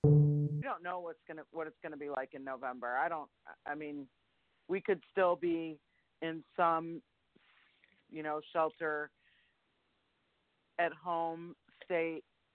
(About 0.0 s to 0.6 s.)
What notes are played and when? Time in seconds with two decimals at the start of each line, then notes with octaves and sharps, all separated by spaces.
0.04 D3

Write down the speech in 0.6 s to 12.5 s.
don't know what's gonna what it's gonna be like in November. I don't. I mean, we could still be in some, you know, shelter at home state,